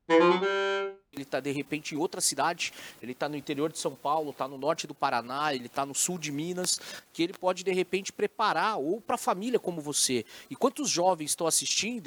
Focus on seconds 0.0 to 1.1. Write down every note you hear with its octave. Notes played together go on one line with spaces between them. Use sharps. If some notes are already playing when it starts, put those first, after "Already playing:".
E3
F3
F#3
G3